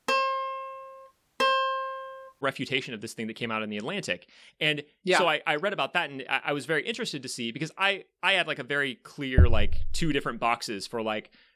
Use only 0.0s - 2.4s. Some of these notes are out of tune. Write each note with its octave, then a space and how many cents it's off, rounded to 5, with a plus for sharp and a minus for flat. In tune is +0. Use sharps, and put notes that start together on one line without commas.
C5 +35
C5 +25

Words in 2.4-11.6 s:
refutation of this thing that came out in the Atlantic. And Yeah. so I, I read about that and I, I was very interested to see because I, I had like a very clear, like two different boxes for like,